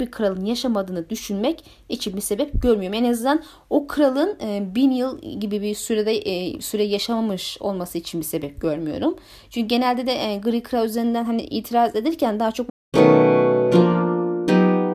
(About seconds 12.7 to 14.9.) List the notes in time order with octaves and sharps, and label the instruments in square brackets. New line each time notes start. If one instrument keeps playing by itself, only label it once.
[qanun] B2 F#3 A3 C#4 [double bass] D#3
[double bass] F3 [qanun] A#3 D4 F4 A#4
[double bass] F#3 [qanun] B3 D#4 G4